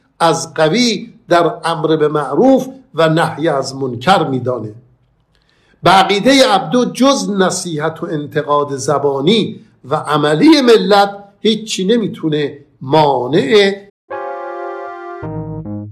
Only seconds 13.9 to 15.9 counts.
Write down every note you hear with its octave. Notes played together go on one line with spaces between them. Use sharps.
F4 G4 C5 C#5 G#5
A1 D#3 D#4
G#2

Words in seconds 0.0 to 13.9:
از قوی در امر به معروف و نهی از منکر میدانه. بقیده عبدو جز نصیحت و انتقاد زبانی و عملی ملت هیچی نمی‌تونه مانع